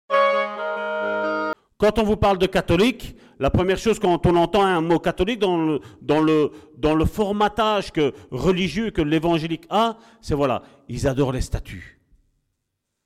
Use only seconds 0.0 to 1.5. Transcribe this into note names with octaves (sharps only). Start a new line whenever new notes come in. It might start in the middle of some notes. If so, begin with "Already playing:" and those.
G#3 C#5
G#3
G#3 A#4
G#3
G#2
D#4